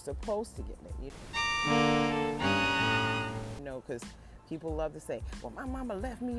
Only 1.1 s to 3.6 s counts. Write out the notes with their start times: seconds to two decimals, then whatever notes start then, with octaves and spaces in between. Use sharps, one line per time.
1.34 A#5 D6
1.64 D3 A#3
2.10 A4
2.40 G2 C#4 A#5 D#6 F#6
2.78 A2